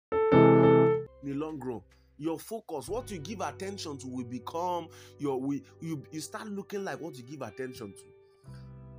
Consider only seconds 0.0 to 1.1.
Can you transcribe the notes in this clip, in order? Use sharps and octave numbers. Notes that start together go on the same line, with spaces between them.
A4
C3 E3 G#3 A4
A4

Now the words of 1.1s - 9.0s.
in the long run. Your focus, what you give attention to, will become your. We you you start looking like what you give attention to.